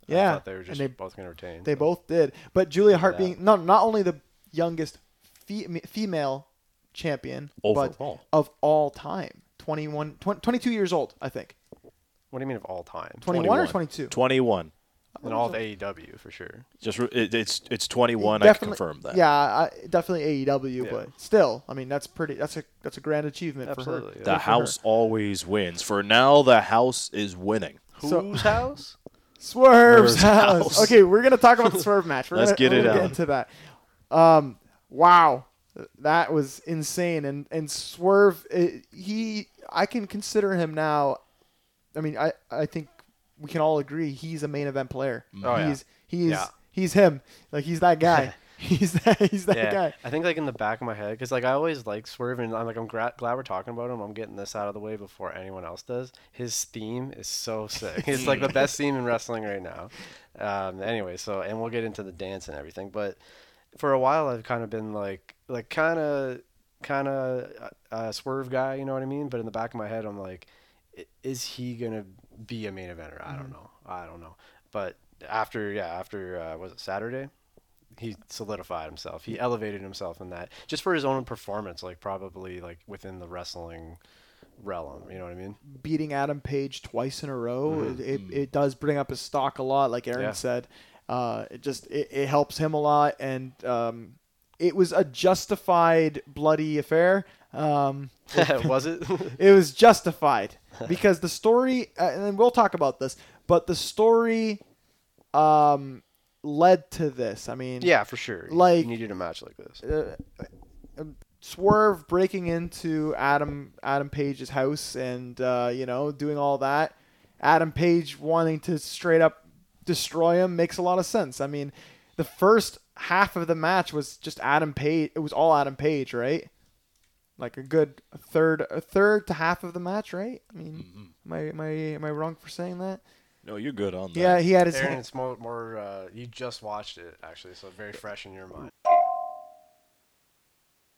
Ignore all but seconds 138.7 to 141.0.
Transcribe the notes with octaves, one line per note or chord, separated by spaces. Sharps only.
D#5 F5 F#5 C6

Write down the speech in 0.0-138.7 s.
Yeah, I thought they were and just they- both gonna retain. They both did. But Julia Hart Yeah. being no, not only the youngest fe- female champion, Overall. but of all time. 21, 20 22 years old, I think. What do you mean of all time? 21, or 22? 21. In all of AEW for sure. Just it, it's it's 21. I can Definitely- confirm that. Yeah, I, definitely AEW, Yeah. but still, I mean, that's pretty. That's a that's a grand achievement Absolutely, for her. yeah. The for house her. always wins. For now, the house is winning. So- Whose house? Swerve's Swerve's house. house. Okay, we're gonna talk about the Swerve match. We're Let's gonna, get we're it gonna out. Get into that. Um, wow, that was insane. And and Swerve, it, he, I can consider him now. I mean, I I think we can all agree he's a main event player. Oh, yeah. he's he's Yeah. he's him. Like he's that guy. he's that he's that yeah, guy. I think like in the back of my head, because like I always like Swerve, and I'm like I'm gra- glad we're talking about him. I'm getting this out of the way before anyone else does. His theme is so sick. it's like the best theme in wrestling right now. Um, anyway, so and we'll get into the dance and everything, but for a while I've kind of been like like kind of kind of a Swerve guy, you know what I mean? But in the back of my head, I'm like, is he gonna be a main eventer? I don't mm-hmm. know. I don't know. But after yeah, after uh, was it Saturday? he solidified himself. He elevated himself in that just for his own performance, like probably like within the wrestling realm. You know what I mean? beating Adam Page twice in a row, mm-hmm. it, it, mm. it does bring up his stock a lot. Like Aaron Yeah. said, uh, it just it, it helps him a lot, and um, it was a justified bloody affair. Um, was it? it was justified because the story, uh, and we'll talk about this, but the story um, led to this. I mean, yeah, for sure. Like- you needed a match like this. uh, Swerve breaking into Adam Adam Page's house and uh, you know doing all that. Adam Page wanting to straight up destroy him makes a lot of sense. I mean, the first half of the match was just Adam Page. It was all Adam Page, right? Like a good third, a third to half of the match, right? I mean, am I am I am I wrong for saying that? No, you're good on that. Yeah, he had his. Aaron, hand- it's more more. Uh, you just watched it actually, so very fresh in your mind.